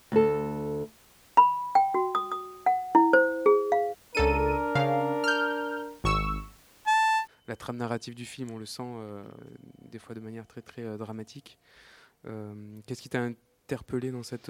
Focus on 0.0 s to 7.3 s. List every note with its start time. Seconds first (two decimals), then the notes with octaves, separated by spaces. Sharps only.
0.12 D2 A4
1.37 B5
1.75 G5
1.94 F#4
2.15 D#6
2.32 D#6
2.66 F#5
2.95 E4
3.13 C5
3.46 G#4
3.72 F5
4.15 C#2 D4 A4 A#4 D#7
4.75 C#3 F5
5.24 F6 G6
6.04 G#1 C#6 E6
6.87 A5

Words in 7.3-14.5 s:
la trame narrative du film, on le sent des fois de manière très très dramatique. Euh, Qu'est-ce qui t'a t'interpeller dans cette.